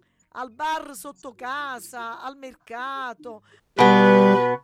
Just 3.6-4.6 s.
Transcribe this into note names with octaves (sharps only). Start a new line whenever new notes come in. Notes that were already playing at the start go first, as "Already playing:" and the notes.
B2 G3 B3 B4